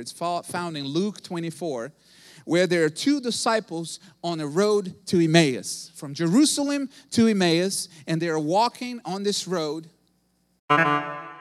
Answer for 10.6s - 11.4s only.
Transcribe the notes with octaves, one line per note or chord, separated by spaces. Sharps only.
D3
E3
D3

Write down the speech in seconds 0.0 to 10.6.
It's found in Luke 24, where there are two disciples on a road to Emmaus, from Jerusalem to Emmaus, and they're walking on this road.